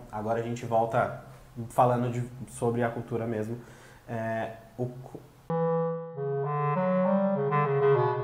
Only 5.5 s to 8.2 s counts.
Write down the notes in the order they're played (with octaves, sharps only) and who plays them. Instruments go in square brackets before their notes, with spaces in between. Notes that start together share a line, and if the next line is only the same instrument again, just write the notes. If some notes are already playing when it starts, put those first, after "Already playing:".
Already playing: [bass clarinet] E3
C#3
D3
F#3
G3
C#3
D3
C#3
C#3
B2